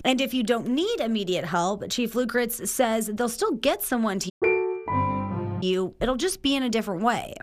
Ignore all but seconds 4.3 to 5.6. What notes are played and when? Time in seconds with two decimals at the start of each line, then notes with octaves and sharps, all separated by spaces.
4.42 F#4 A4 D7
4.88 G1 G3 C4 B5
5.28 G#2 C3 F3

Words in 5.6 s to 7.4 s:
you. It'll just be in a different way.